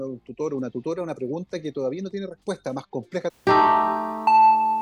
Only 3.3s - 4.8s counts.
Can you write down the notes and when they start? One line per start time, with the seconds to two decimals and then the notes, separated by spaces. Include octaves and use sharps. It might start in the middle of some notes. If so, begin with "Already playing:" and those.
3.47 A3 D#4 G4
4.27 A5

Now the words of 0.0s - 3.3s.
de un tutor o una tutora una pregunta que todavía no tiene respuesta, más compleja